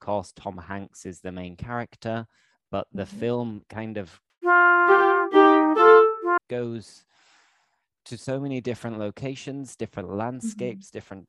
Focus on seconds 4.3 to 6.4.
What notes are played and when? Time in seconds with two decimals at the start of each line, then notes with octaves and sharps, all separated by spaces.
4.43 F4
4.88 G4
5.32 D#4 G4
5.77 F4 A4
6.23 F4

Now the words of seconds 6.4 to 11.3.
goes to so many different locations, different landscapes, mm-hmm. different